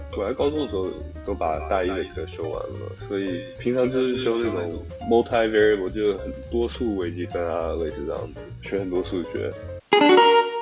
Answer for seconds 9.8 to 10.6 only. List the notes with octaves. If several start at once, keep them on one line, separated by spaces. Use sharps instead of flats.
G#4
D4
F#4
A#4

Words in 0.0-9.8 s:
我来高中的时候 都把大一的课修完了，所以平常就是修那种 multi-variable，就很多数微积分啊，类似这样子，学很多数学。